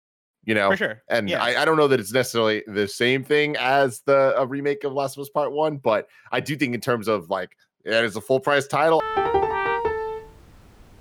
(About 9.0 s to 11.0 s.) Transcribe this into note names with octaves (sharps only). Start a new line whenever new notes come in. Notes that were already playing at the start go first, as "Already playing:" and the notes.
Already playing: A4
G4 G5
A#4 A#5
G4 G5
A4 A5
G4 A#5
A#4 A#5
A4 A5